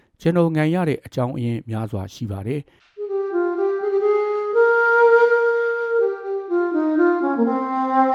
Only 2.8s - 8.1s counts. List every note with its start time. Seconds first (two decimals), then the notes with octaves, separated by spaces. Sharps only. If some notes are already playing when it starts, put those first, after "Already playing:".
2.98 G#4
3.08 G4
3.32 F4
3.57 G4
3.82 G#4
3.91 G4
4.00 G#4
4.54 A#4
5.28 A#4
6.00 G4
6.24 G4
6.49 F4
6.73 D#4
6.98 F4
7.22 C#4
7.37 A#3
7.45 C4